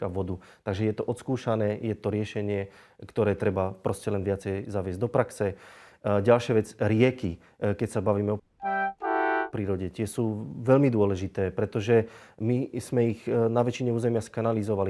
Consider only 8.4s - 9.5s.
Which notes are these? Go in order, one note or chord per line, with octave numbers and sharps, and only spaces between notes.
G3 E5 G5
E4 F#4 G4 A4 F#5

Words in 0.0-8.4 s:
a vodu. Takže je to odskúšané, je to riešenie, ktoré treba proste len viacej zaviesť do praxe. Ďalšia vec, rieky, keď sa bavíme o